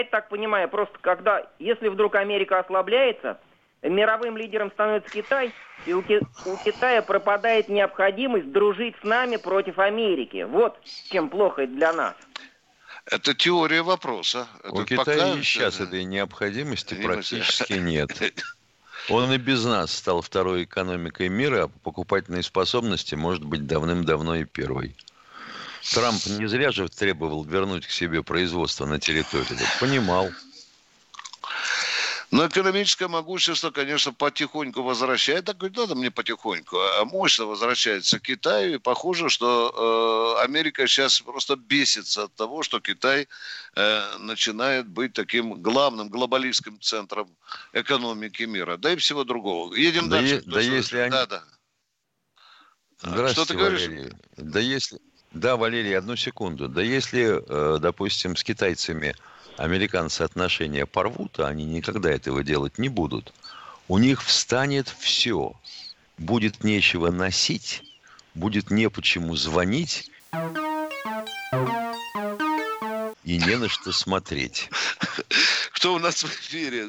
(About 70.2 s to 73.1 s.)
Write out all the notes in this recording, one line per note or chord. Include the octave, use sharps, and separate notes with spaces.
E3
D#4
C#5
A3
G5
C3
A#3
A#5
G#3
D#4
A4
A3